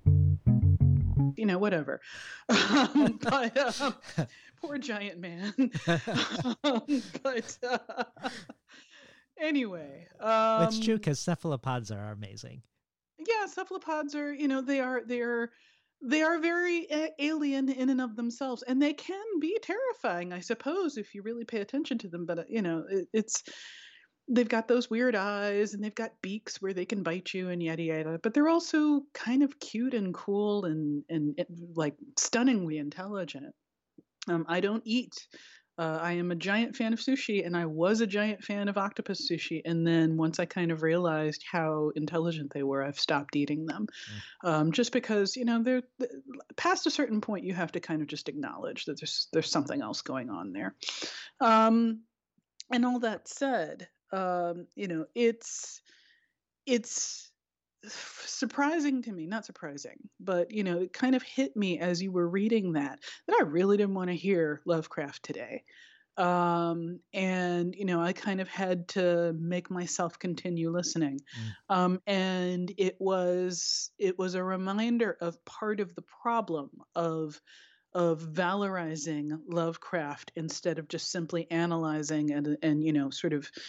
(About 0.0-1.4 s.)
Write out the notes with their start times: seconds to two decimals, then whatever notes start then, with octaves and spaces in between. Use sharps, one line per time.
0.06 F#2 D3
0.47 B2 G#3 B3
0.62 F#2 D3
0.80 F#2 C#3 A#3
1.00 F1
1.16 C#3 C#4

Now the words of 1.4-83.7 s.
you know, whatever. Um, but um, poor giant man. um, but uh, anyway, um, it's true because cephalopods are amazing. yeah, cephalopods are, you know, they are they are they are very alien in and of themselves, and they can be terrifying, I suppose, if you really pay attention to them. But uh, you know, it, it's they've got those weird eyes and they've got beaks where they can bite you and yada yada. But they're also kind of cute and cool and and, and like stunningly intelligent. Um, I don't eat. Uh, I am a giant fan of sushi, and I was a giant fan of octopus sushi. And then once I kind of realized how intelligent they were, I've stopped eating them. Um, just because you know they're th- past a certain point, you have to kind of just acknowledge that there's there's something else going on there. Um, and all that said, um, you know it's it's surprising to me not surprising but you know it kind of hit me as you were reading that that i really didn't want to hear lovecraft today um, and you know i kind of had to make myself continue listening mm. um, and it was it was a reminder of part of the problem of of valorizing Lovecraft instead of just simply analyzing and and you know sort of